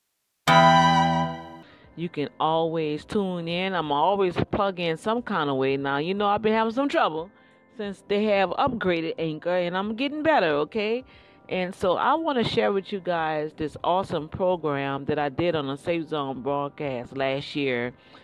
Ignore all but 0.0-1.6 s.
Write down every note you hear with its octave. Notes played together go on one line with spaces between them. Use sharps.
E2 G5 B5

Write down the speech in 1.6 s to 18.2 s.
you can always tune in. I'm always plugging some kind of way. Now, you know, I've been having some trouble since they have upgraded Anchor, and I'm getting better, okay? And so I want to share with you guys this awesome program that I did on a Safe Zone broadcast last year.